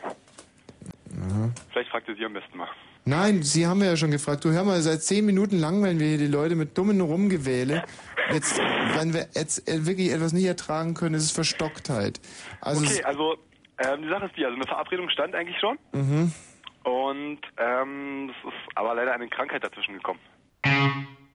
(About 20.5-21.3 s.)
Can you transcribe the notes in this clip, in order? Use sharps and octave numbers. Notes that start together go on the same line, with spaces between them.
C#3